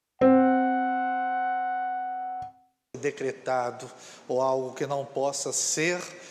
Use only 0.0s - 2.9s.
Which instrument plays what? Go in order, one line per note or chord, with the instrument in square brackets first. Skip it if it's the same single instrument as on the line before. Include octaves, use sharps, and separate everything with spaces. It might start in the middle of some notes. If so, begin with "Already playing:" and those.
[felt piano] C4 [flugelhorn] F#5